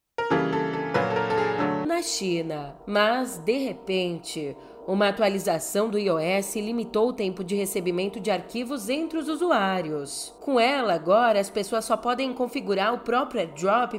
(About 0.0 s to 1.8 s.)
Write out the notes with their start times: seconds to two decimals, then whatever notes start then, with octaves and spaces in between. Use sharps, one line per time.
0.18 A#4
0.30 C#3 E3 G3 A#3 A4
0.53 A4
0.73 A4
0.94 A#2 F#3 A#3 B4
1.10 A4
1.16 A#4
1.30 A4
1.38 G#4
1.58 D3 F#3 A3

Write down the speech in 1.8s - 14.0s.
na China. Mas, de repente, Uma atualização do iOS limitou o tempo de recebimento de arquivos entre os usuários. Com ela, agora as pessoas só podem configurar o próprio AirDrop